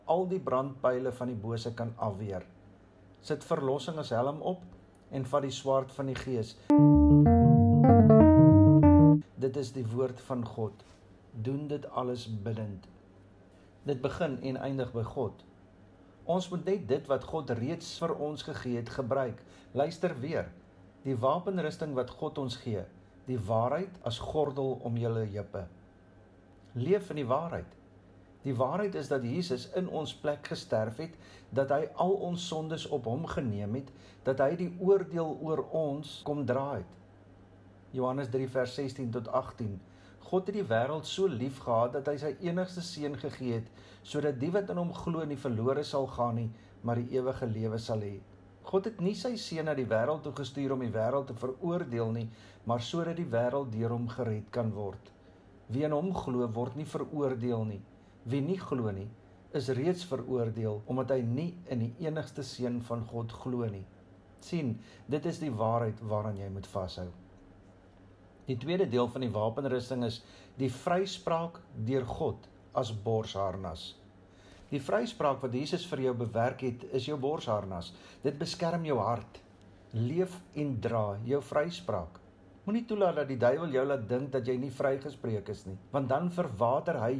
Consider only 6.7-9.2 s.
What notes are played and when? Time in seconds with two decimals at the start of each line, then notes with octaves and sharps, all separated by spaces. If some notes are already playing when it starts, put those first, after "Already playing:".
Already playing: D4
6.78 D3
6.95 D2
7.11 D3
7.26 F2 A#3
7.42 C3 D#3
7.58 G2
7.73 D3
7.84 C4
7.88 G2 A#3
8.00 A3
8.04 D3
8.10 A3
8.20 F2 D#4
8.36 C3 D#3
8.51 G2
8.67 D3
8.83 F2 D4
8.99 D#3